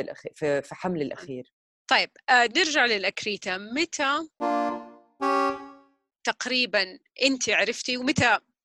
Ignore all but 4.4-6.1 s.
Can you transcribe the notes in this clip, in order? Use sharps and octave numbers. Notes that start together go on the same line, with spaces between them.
A#3 D4 F4
C#4 G4 C#5